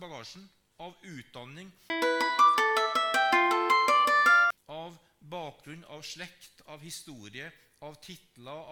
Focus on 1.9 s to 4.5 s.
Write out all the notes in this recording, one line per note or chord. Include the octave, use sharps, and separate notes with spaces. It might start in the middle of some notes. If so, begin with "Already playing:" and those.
Already playing: E4
B4
B5
D6
A4
E5
E5
G5
F4
A4
C6
D5
D5
F5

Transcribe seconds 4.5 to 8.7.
av bakgrunn, av slekt, av historie, av titler,